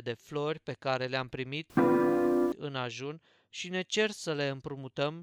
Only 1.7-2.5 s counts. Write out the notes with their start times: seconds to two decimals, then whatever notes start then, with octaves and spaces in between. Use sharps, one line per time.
1.77 C4 D4 F4 B4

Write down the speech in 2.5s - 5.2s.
în ajun și ne cer să le împrumutăm